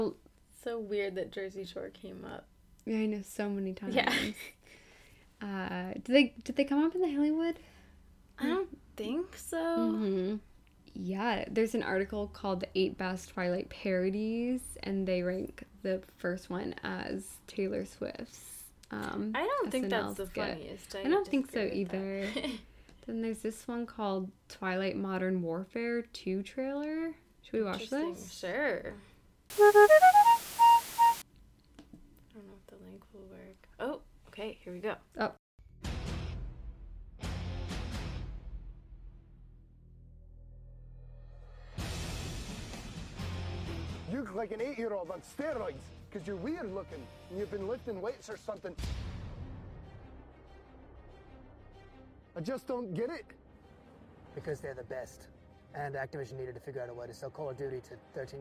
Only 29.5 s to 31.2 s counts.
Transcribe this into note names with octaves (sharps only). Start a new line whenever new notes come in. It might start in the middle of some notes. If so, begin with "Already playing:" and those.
G#4
G#4
D#5
F#5
G#5
A#5
A#5
A#5